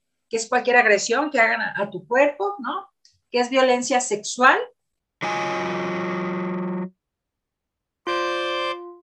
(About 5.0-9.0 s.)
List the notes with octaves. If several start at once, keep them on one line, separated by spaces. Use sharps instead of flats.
F#3 F4 D#5 G#5
F4 C5 D5 G6